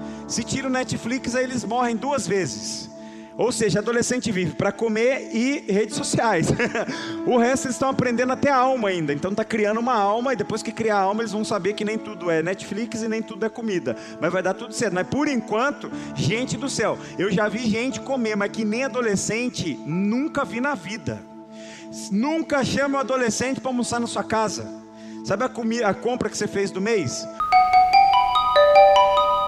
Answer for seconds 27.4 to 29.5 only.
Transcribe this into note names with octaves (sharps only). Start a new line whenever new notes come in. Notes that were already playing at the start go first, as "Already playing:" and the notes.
Already playing: D#6
F#5
F#5
G5
B5
D#6
D5
G5
B5
D#6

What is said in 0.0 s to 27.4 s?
Se tira o Netflix, aí eles morrem duas vezes. Ou seja, adolescente vive para comer e redes sociais. o resto eles estão aprendendo até a alma ainda. Então está criando uma alma e depois que criar a alma eles vão saber que nem tudo é Netflix e nem tudo é comida. Mas vai dar tudo certo. Mas por enquanto, gente do céu, eu já vi gente comer, mas que nem adolescente nunca vi na vida. Nunca chama o adolescente para almoçar na sua casa. Sabe a, a compra que você fez do mês?